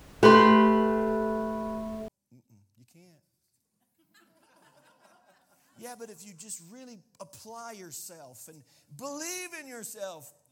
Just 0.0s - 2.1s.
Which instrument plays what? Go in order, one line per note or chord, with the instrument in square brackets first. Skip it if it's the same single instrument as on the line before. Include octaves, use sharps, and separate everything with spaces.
[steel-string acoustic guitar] A3 [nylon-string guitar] G4 [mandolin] B4 B5 C6